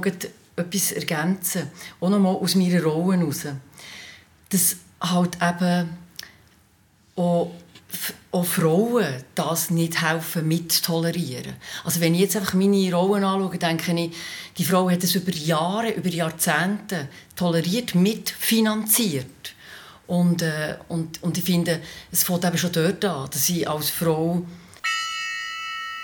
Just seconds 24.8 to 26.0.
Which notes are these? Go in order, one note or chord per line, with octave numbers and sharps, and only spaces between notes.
E6 A#6 B6 C#7 E7 F#7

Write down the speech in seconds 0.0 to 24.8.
etwas ergänzen, auch noch mal aus meiner Rolle heraus. Dass halt eben auch auch Frauen das nicht helfen mittolerieren. Also wenn ich jetzt einfach meine Rollen anschaue, denke ich, die Frau hat es über Jahre, über Jahrzehnte toleriert, mitfinanziert. Und, äh, und, und ich finde, es fängt eben schon dort an, dass ich als Frau